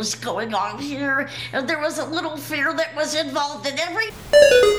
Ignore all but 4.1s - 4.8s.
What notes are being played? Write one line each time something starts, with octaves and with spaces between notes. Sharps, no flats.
D5
C#5
B4
G#4